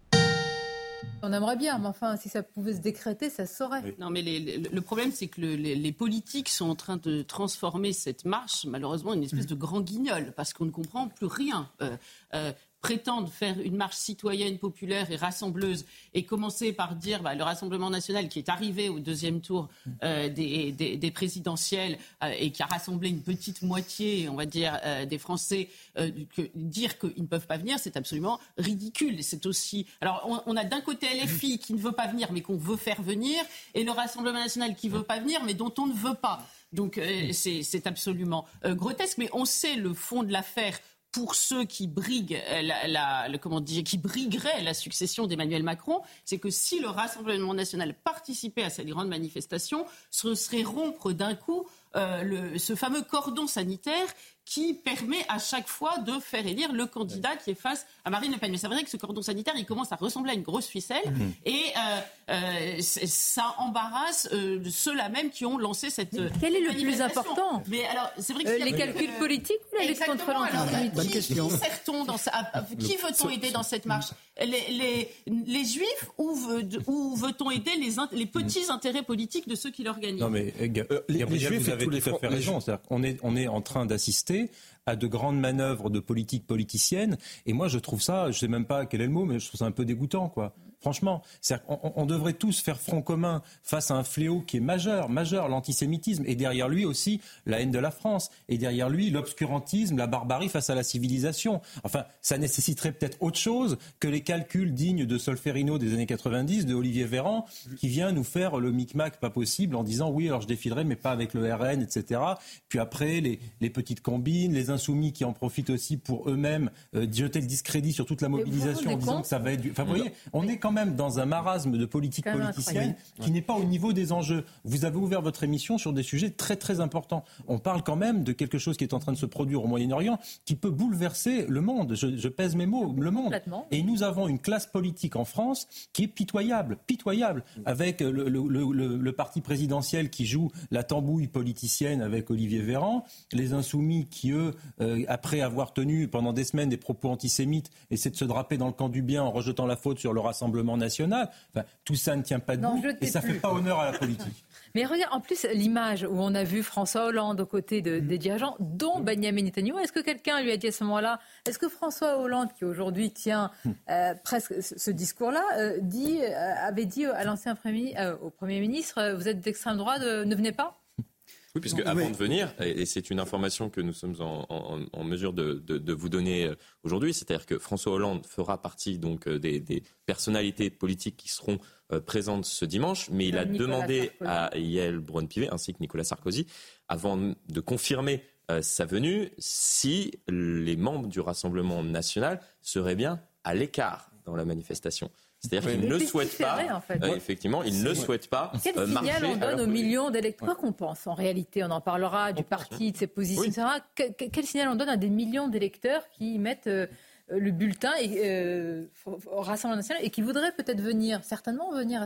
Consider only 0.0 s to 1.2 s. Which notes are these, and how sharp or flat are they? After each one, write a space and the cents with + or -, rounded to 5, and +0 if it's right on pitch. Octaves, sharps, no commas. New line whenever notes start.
A#4 +0 G5 +0 A#5 -10